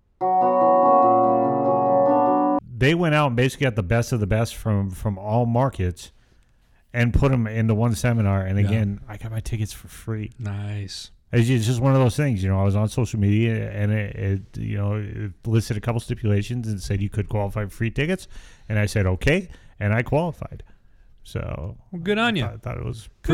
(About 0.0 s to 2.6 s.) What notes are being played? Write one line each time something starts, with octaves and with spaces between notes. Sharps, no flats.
F#3
B3 F#4
E3
A#3 C#4
A#2
G3 A#3
C#3
F#3 C#4
G3
B3 D4
F#3